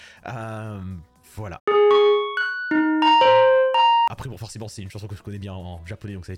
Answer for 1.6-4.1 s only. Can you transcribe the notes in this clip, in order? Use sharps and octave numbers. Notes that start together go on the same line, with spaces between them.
G#4
C#6
F#6
D#4
A#5
C5
A#5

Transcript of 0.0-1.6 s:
Euh, voilà.